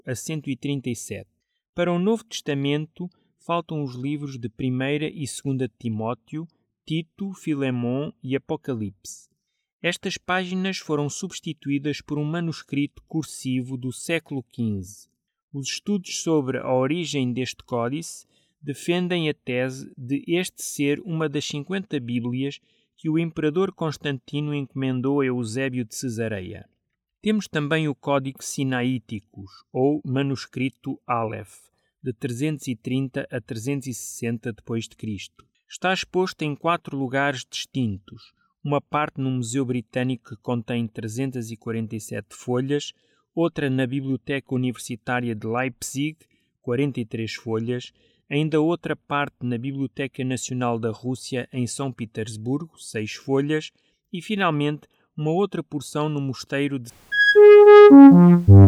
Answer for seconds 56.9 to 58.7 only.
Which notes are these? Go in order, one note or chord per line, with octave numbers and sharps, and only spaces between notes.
G#6
G#4
G#4
C#4
F3
G2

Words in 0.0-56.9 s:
a 137. Para o Novo Testamento, faltam os livros de 1 e 2 Timóteo, Tito, Filemon e Apocalipse. Estas páginas foram substituídas por um manuscrito cursivo do século XV. Os estudos sobre a origem deste códice defendem a tese de este ser uma das 50 Bíblias que o imperador Constantino encomendou a Eusébio de Cesareia. Temos também o Código Sinaíticos, ou Manuscrito Aleph, de 330 a 360 d.C. Está exposto em quatro lugares distintos, uma parte no Museu Britânico que contém 347 folhas, outra na Biblioteca Universitária de Leipzig, 43 folhas, ainda outra parte na Biblioteca Nacional da Rússia em São Petersburgo, 6 folhas, e finalmente uma outra porção no Mosteiro de